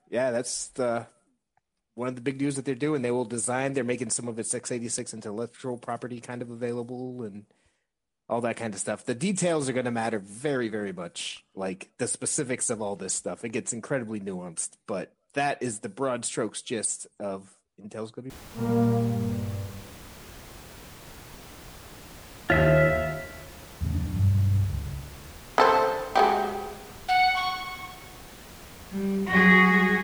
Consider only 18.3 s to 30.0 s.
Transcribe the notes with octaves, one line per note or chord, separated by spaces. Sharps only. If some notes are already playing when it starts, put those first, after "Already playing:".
A#2 G3 A#3
G2
D#2 F4 E5 E6
E2 A2 C#3
F2 F3 D4
B1 G2
C#2
D3 A4 C5
G#3 F#4 G4
F#5
C#6
G3
F#3 F#4 G#4
G3